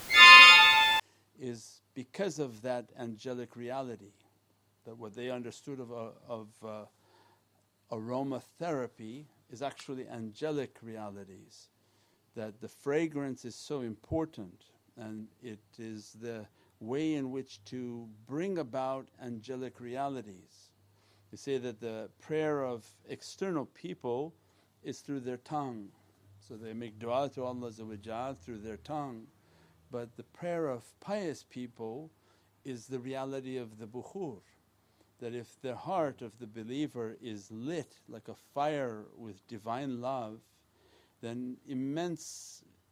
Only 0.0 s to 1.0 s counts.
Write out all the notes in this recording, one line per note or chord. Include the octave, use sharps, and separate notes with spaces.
C6 D#6 F6 A6 C7 C#7
A5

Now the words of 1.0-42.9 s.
is because of that angelic reality. That what they understood of, uh, of uh, aromatherapy is actually angelic realities. That the fragrance is so important and it is the way in which to bring about angelic realities. They say that the prayer of external people is through their tongue. So they make dua to Allah through their tongue. But the prayer of pious people is the reality of the bukhur. That if the heart of the believer is lit like a fire with divine love, then immense